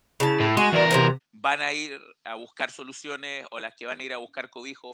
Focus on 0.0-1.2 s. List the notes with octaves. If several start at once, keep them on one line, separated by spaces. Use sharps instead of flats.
C#3 E4 A5
A2
G#3 F#4 G#5
E2 A#4 D5
C3 F#3 C5 A#5